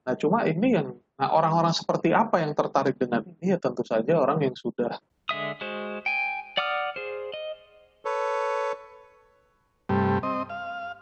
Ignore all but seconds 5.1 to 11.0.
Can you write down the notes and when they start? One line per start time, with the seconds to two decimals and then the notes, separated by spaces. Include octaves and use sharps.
5.29 D3 G#3 E5 D#6
5.61 G#3 F#4 C5
6.06 G5 G#5
6.57 D5 F#5 D6 D#6 F6
6.96 G#4 C5
7.34 D#5
8.05 A4 B4 C#5
9.89 G2 C3 G3 A3
10.23 C4 D#5
10.50 F5